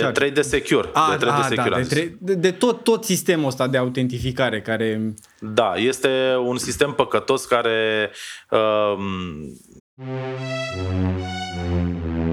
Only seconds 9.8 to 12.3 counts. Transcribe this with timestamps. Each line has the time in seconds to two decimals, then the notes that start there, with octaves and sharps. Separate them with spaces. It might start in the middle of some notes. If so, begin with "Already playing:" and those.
9.97 C3
10.34 E5
10.69 F#2
11.15 F#5
11.48 F2
11.90 E2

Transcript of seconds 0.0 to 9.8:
ce 3 de secure. A, de 3 a, de, secure da, de, 3, de, de tot, tot sistemul ăsta de autentificare care... Da, este un sistem păcătos care um,